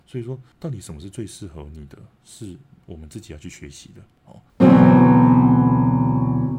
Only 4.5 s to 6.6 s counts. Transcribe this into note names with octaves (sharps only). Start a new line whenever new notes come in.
D2 B2 E3 F#3 B3 C4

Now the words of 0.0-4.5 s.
所以说，到底什么是最适合你的，是我们自己要去学习的哦。